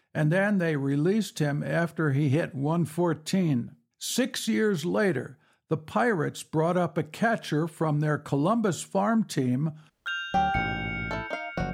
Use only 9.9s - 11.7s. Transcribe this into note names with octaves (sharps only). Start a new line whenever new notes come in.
F6 G6 F7
D2 F#3 G4
A1 G#2 B2 C#7
E4 A4
D#4 F5
F#1 F3 F#4